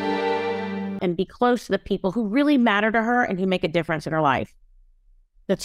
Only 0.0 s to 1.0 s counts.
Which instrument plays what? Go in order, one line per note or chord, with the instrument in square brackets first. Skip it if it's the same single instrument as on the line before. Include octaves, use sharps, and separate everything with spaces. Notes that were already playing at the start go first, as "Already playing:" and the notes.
Already playing: [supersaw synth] G2 G3 [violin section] A3 D4 G4 A#4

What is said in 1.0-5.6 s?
and be close to the people who really matter to her and who make a difference in her life. That's